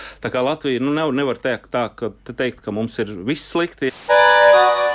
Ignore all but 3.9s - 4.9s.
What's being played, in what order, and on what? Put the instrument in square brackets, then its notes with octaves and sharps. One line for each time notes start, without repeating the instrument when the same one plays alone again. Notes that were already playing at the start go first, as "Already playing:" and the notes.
[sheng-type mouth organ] B4 G#5 A#5 [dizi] D5
[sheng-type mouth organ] F#4 D#6
D5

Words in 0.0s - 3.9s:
tā kā Latvija, nu, nevar, nevar teikt tā, ka, teikt, ka mums ir viss slikti,